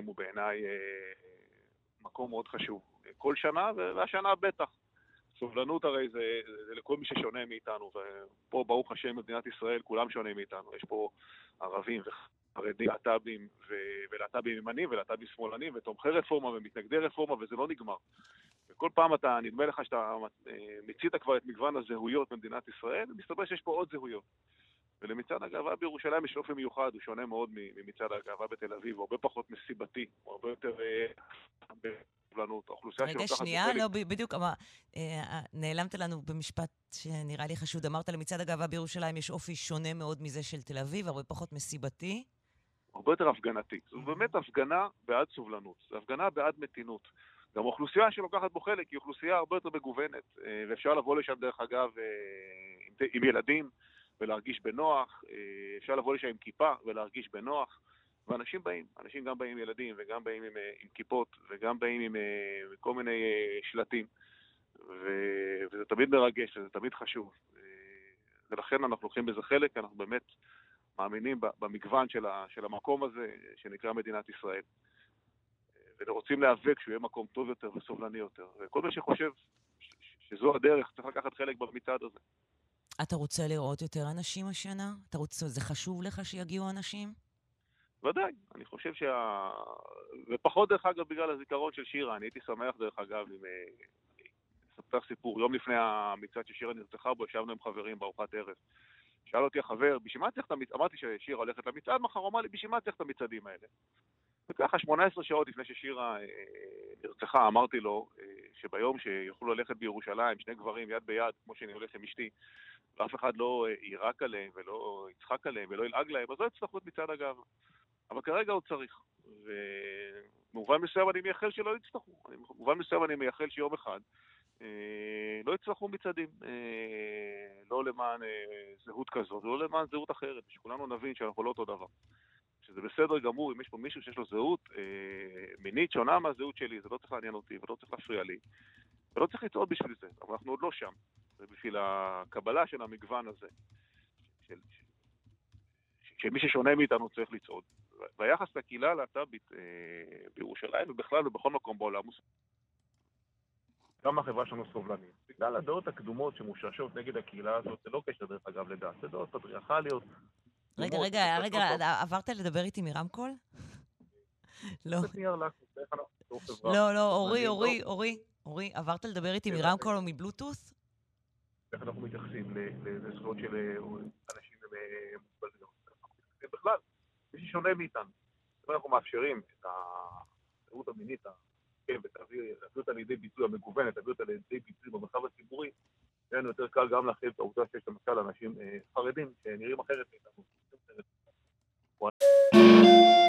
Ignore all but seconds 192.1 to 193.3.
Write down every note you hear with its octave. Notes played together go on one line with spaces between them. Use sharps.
C#5
G3 A3 F4
F5